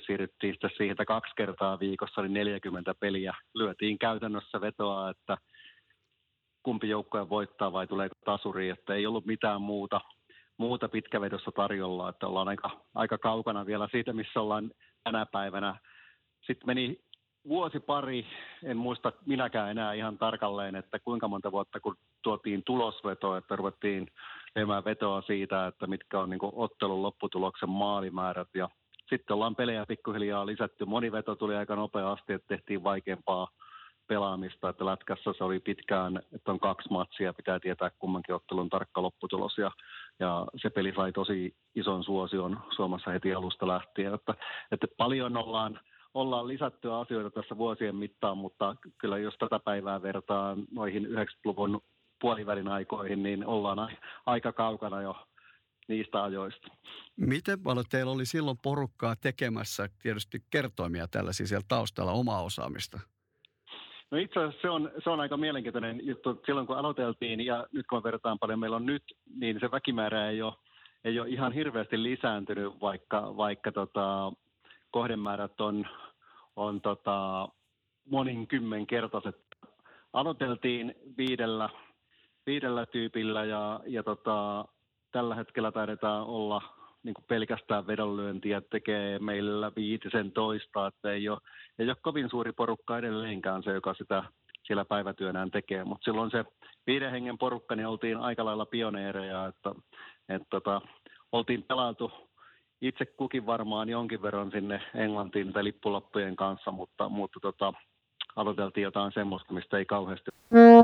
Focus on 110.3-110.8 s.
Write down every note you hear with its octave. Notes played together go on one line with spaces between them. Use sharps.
A#3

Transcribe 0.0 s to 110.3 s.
siirryttiin sitten siihen, että kaksi kertaa viikossa oli 40 peliä. Lyötiin käytännössä vetoa, että– kumpi joukkue voittaa vai tuleeko tasuri, että ei ollut mitään muuta, muuta pitkävedossa tarjolla, että ollaan aika, aika kaukana vielä siitä, missä ollaan tänä päivänä. Sitten meni vuosi pari, en muista minäkään enää ihan tarkalleen, että kuinka monta vuotta, kun tuotiin tulosveto, että ruvettiin tekemään vetoa siitä, että mitkä on niin ottelun lopputuloksen maalimäärät ja sitten ollaan pelejä pikkuhiljaa lisätty. Moni veto tuli aika nopeasti, että tehtiin vaikeampaa pelaamista, että lätkässä se oli pitkään, että on kaksi matsia, pitää tietää kummankin ottelun tarkka lopputulos ja, ja se peli sai tosi ison suosion Suomessa heti alusta lähtien, että, että paljon ollaan, ollaan lisätty asioita tässä vuosien mittaan, mutta kyllä jos tätä päivää vertaa noihin 90-luvun puolivälin aikoihin, niin ollaan aika kaukana jo niistä ajoista. Miten paljon teillä oli silloin porukkaa tekemässä tietysti kertoimia tällaisia siellä taustalla omaa osaamista? No itse asiassa se on, se on aika mielenkiintoinen juttu. Silloin kun aloiteltiin ja nyt kun verrataan paljon meillä on nyt, niin se väkimäärä ei ole, ei ole ihan hirveästi lisääntynyt, vaikka, vaikka tota, kohdemäärät on, on tota, monikymmenkertaiset. Aloiteltiin viidellä, viidellä tyypillä ja, ja tota, tällä hetkellä taidetaan olla niin kuin pelkästään vedonlyöntiä tekee meillä viitisen toista, että ei ole, ei ole kovin suuri porukka edelleenkään se, joka sitä siellä päivätyönään tekee, mutta silloin se viiden hengen porukka, niin oltiin aika lailla pioneereja, että, että tota, oltiin pelattu itse kukin varmaan jonkin verran sinne Englantiin tai lippulappujen kanssa, mutta, mutta tota, aloiteltiin jotain semmoista, mistä ei kauheasti